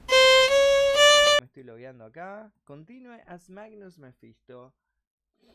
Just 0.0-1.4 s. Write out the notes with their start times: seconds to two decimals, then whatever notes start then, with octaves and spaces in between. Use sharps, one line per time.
0.10 C5
0.50 C#5
0.97 D5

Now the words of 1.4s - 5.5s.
me estoy logueando acá. Continue as Magnus Mephisto.